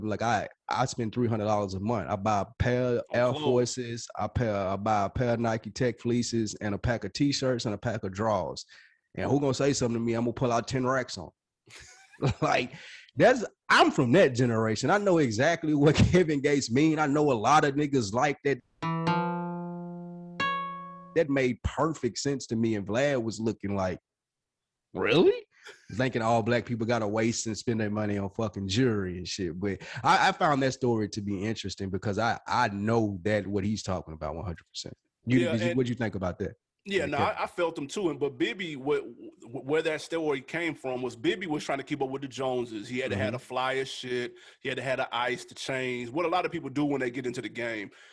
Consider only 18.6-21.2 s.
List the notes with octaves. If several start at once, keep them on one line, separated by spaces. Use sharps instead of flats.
E3
F3
C#5